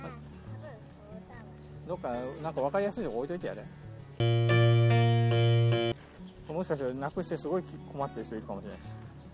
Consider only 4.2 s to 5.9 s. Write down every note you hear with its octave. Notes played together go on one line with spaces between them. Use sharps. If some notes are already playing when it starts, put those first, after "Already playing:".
Already playing: A#2
A#2 D5
A#3
A#2
A#2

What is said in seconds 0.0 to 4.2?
どっかなんか分かりやすいとこ置いといてやれ。